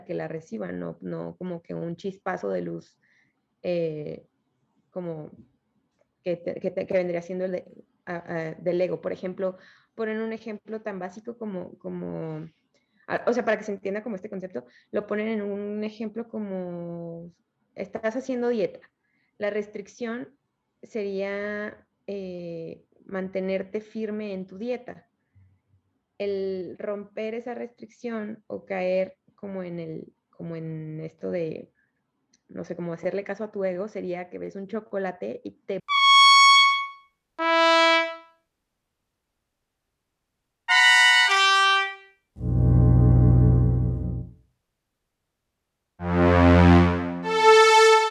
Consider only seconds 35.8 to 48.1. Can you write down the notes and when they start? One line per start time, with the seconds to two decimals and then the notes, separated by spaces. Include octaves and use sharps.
35.91 C#6
37.41 E4
40.69 F#5 A#5 B5
41.28 G4
42.39 B1 F2
45.99 F2
47.22 A4